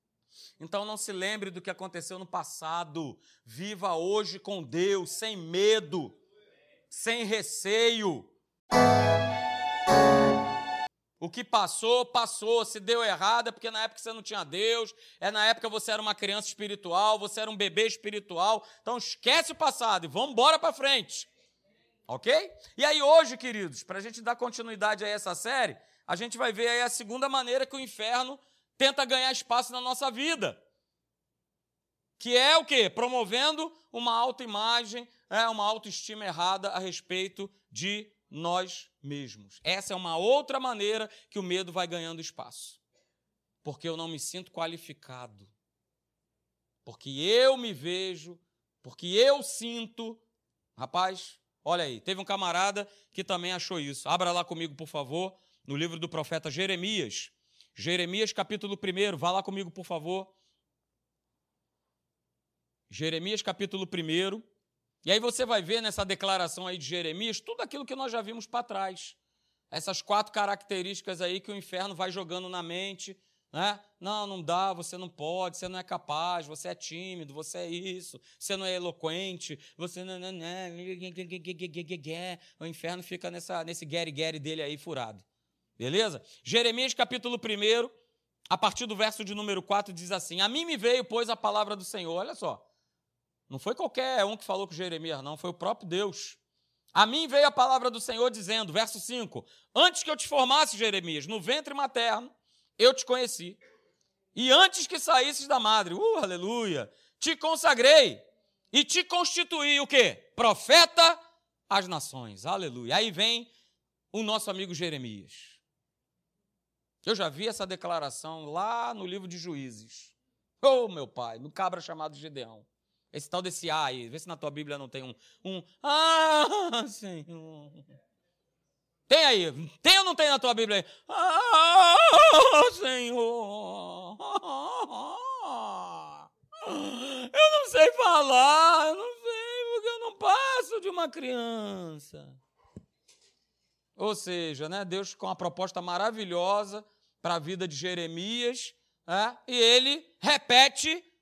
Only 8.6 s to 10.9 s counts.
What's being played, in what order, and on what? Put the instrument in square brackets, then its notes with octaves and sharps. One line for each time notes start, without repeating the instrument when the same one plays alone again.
[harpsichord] G#2 E3 B3 E4 [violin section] F#5 A5
[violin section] E5 G#5
F#5 A5
[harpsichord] D2 C#3 G#3 C#4 F#4
[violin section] F#5 A5